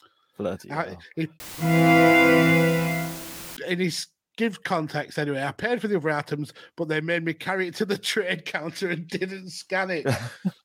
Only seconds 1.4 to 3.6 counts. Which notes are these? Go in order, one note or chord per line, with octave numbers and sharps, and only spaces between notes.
E3 C4 B4 F5